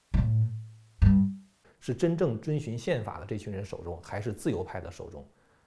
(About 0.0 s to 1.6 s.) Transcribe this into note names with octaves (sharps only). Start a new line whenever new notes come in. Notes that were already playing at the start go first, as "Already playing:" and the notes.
A2
G2